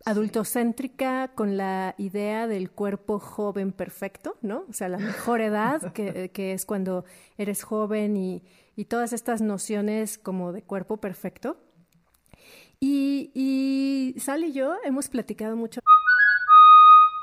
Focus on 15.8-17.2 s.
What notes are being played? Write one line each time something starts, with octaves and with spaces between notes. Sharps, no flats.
D#6
F#6
G#6
F#6
D#6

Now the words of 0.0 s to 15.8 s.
adultocéntrica con la idea del cuerpo joven perfecto, ¿no? O sea, la mejor edad, que, es cuando eres joven y, y, todas estas nociones como de cuerpo perfecto. Y, y Sal y yo hemos platicado mucho